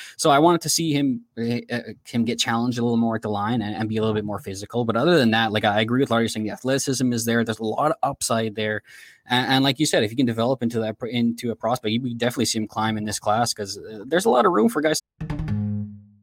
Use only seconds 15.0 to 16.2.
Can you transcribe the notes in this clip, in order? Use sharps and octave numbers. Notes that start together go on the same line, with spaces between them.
D#3
D3
D#3
G#2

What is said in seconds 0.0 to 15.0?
So I wanted to see him uh, him get challenged a little more at the line and, and, be a little bit more physical. But other than that, like I agree with Larry saying the athleticism is there. There's a lot of upside there, and, and like you said, if you can develop into that into a prospect, you definitely see him climb in this class because there's a lot of room for guys